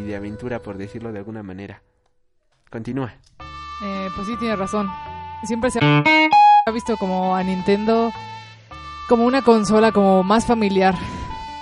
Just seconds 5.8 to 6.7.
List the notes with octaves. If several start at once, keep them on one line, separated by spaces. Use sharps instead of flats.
D3
D#4
G#5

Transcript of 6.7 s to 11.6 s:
ha visto como a Nintendo como una consola como más familiar.